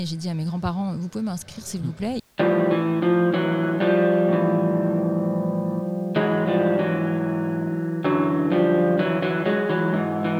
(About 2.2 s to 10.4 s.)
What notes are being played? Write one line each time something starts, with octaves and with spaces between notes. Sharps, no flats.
A2 E3 F3 G3
E3
F3
E3 F#3
F3 G3
A2
E3
G#2 E3 F#3 G#3
F3 G3
E3 F#3
F#2 D3 E3 F#3
F3 G3
E3 F#3
E3 F#3
F#3 G#3
E3 F#3
G#2 E3
E3